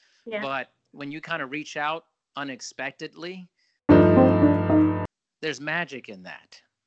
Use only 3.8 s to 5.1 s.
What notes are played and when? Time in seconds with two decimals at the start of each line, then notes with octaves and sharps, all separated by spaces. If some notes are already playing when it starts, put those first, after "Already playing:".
3.89 G2 F3 A3 D4 D#4
4.17 C4
4.42 D4
4.70 D#4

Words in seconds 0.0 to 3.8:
yeah. but when you kind of reach out unexpectedly,